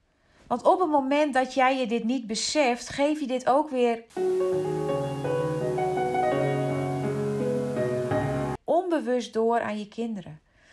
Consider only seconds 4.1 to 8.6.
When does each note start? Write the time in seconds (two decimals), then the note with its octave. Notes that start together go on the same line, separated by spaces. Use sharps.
4.17 F#3 F#4
4.40 C#5
4.52 D#2
4.64 G#4
4.89 C#3 C#5
5.24 D#2 B4
5.61 F#3 D#5
5.78 F#5
5.97 B3 F#5
6.14 F#5
6.23 D#5
6.31 C#3 C#5
6.40 D#5
6.69 F#2
7.04 G#3
7.40 B3
7.76 B2 D#5
8.11 C#2 D#5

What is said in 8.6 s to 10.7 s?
onbewust door aan je kinderen.